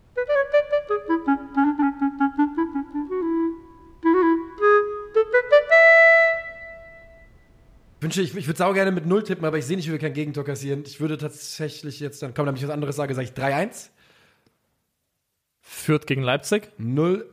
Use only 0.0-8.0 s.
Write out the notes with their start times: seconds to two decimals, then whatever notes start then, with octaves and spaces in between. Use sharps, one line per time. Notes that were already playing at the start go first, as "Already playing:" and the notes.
0.17 B4
0.29 D5
0.36 C#5
0.53 D5
0.72 D5
0.90 G#4
1.09 E4
1.28 C#4
1.57 C#4
1.65 D4
1.79 D4
1.83 C#4
2.01 C#4
2.20 C#4
2.39 D4
2.57 E4
2.75 C#4
2.94 D4
3.10 F#4
3.22 E4
4.05 E4
4.14 F#4
4.23 E4
4.61 G#4
5.16 A4
5.34 B4
5.52 D5
5.71 E5